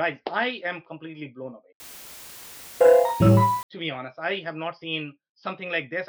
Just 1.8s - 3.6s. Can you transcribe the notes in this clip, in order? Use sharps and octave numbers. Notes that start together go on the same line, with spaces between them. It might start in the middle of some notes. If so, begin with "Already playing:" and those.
B4 C5 E5 F5 G#5
A#5
A2 E3 G3 C#5 E6
B5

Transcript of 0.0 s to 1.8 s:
Guys, I am completely blown away.